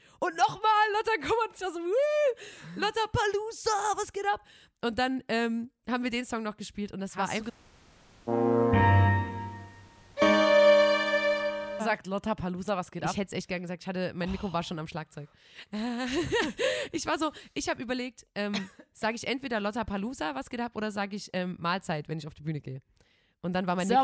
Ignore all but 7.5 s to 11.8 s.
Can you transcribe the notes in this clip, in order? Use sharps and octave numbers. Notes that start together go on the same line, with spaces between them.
A#2 C4
G2 A#3 E4 A#5
G#3 D#4 D5 C#6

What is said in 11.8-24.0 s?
gesagt, Lotta Palusa, was geht ab? ich hätte es echt gern gesagt. Ich hatte, mein Mikro war schon am Schlagzeug. ich war so, ich habe überlegt, ähm, sage ich entweder Lotta Palusa, was geht ab, oder sage ich ähm, Mahlzeit, wenn ich auf die Bühne gehe. Und dann war mein Mikro.